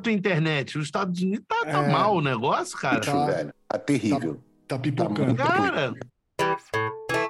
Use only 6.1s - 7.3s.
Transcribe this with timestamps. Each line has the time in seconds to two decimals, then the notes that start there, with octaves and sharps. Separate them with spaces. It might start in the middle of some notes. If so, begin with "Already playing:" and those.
6.39 E3 G3
6.74 A2
7.09 E3 A3